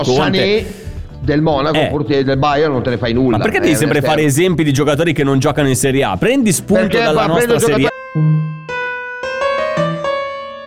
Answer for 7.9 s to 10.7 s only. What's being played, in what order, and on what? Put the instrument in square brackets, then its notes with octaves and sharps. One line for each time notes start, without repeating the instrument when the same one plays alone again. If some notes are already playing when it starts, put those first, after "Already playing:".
Already playing: [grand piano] C5
[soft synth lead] D#3
[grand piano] B4
C5
C#5
D#5
[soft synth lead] E3 [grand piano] D5
[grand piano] C#5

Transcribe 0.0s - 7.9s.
so, Conte. Sané del Monaco, Eh. portiere del Bayern non te ne fai nulla. Ma perché eh, devi sempre esterno. fare esempi di giocatori che non giocano in Serie A? Prendi spunto Perché dalla nostra Serie A.